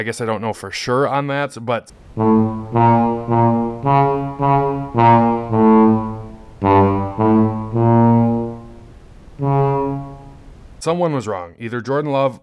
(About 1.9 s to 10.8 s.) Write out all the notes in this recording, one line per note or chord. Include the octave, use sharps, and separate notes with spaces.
A2
A#2
A#2
C#3
C#3
A#2
A2
G2
A2
A#2
C#3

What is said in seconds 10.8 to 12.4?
someone was wrong. Either Jordan Love